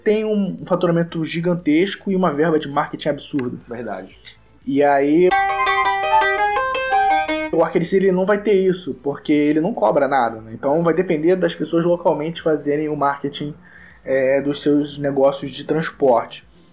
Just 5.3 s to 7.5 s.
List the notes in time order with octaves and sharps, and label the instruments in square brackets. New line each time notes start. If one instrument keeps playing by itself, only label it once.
[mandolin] G4 [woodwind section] C#6
[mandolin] D#5 [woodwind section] C#6
[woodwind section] C6
[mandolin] G4 [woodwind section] C#6
[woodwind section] C6
[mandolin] G4 [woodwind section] B5
[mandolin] D#5
[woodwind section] A5
[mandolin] G4
[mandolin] G#4 [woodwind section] G#5
[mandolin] C5
C5
[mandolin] G#4 [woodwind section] G5
[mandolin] D#4
D#4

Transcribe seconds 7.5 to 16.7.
o Arcade City ele não vai ter isso, porque ele não cobra nada. Né? Então vai depender das pessoas localmente fazerem o marketing é, dos seus negócios de transporte.